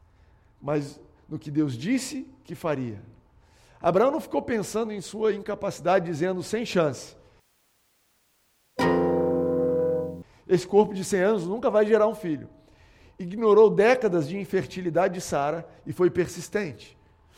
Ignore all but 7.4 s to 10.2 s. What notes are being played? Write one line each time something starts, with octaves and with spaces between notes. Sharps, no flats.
F2 D#3 C4 F4 A#4 B4 B5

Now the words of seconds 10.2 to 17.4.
Esse corpo de 100 anos nunca vai gerar um filho. Ignorou décadas de infertilidade de Sara e foi persistente